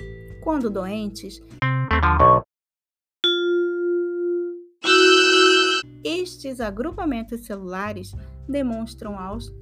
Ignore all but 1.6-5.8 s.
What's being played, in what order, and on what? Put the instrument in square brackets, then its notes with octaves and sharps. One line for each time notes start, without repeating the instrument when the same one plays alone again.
[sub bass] C3 [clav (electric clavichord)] C4
[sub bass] D#2 [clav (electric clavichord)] A3 C4
[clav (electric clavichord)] D3 F3
[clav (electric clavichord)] B1 D3 [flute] C#6
[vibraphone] F4
[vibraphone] E4 F#4 [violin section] E6 F#6 G6